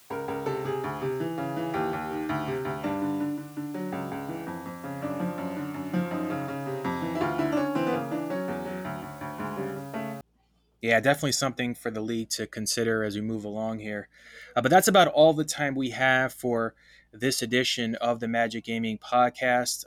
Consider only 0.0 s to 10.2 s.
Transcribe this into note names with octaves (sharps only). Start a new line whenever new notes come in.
C#2 A#4
C#2 A#4
C3 A4
C3 G#4
D2
C3
E3
C#3
E3
D#2 G4
D#2
D#3
D2
C3
D2
G2 D4
D3
D3
D3
D3
F#3
C#2
C#2
E3
F2
F2
C#3
F#2 D4
F3
F#2
D3
F#2
F3
F#2 D#4
C#3
C#3
C3
F2
E3
E4
D2 F4
D3 E4
D4
D3 C#4
E3 C4
B3
C#3 A#3
E3 D4
F#3 C#4
E2
F#3
D2
D2
D2
D2 G#3
C#3 G3
C#3
C#3 A3